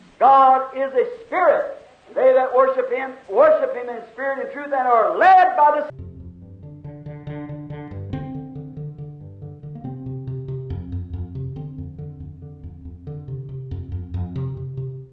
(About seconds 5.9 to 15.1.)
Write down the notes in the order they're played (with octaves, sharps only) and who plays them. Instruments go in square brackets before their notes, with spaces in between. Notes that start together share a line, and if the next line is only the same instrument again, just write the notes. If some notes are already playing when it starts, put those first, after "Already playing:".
Already playing: [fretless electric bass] C3
F2
F2
G2
D3
D3
D3
D3
D3
D3
G2
D3 C4
D3
D3
D3
D3
G2
D3
D3
A#3
C3 C4
C3
C3
C3
F2
F2
F2
C3
D3 C4
F2
D3
F2
D3
F2
F2
D3
C3
C3
F2
F2
F2
C3
C3
C3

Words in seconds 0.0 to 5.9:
God is a spirit. They that worship Him, worship Him in spirit and truth and are led by the